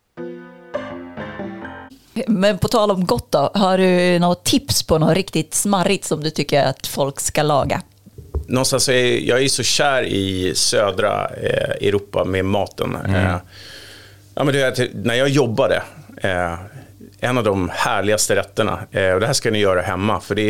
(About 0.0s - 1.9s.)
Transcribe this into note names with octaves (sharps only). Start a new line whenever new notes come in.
F3 B3
G#1 C5 D5
F2
D2 G#2 C5 A6
A2 G3
F1 G6